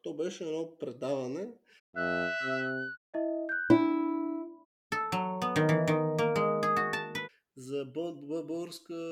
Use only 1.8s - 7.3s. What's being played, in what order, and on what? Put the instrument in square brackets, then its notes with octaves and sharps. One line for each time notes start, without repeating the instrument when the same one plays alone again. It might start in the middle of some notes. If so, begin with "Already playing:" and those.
[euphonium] F2 [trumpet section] E5 [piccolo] F#6
[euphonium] C3
[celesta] E4 D#5 E5
F#6 G6
[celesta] D4 [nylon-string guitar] E4
[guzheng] A4
F#3
B3
D#3
E3
D#3
A#3
G#3
G#4
F#4
A5
B4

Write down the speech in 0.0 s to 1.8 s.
То беше едно предаване